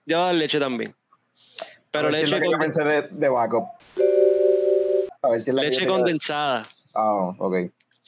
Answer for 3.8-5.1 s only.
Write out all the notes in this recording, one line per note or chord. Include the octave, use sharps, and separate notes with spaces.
F#4 G4 C5 D5